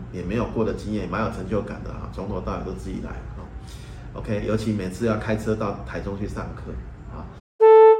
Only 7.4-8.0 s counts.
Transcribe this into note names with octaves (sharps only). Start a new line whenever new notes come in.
A4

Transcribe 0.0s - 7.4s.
也没有过的经验，蛮有成就感的啊。从头到尾都自己来。OK，尤其每次要开车到台中去上课，啊，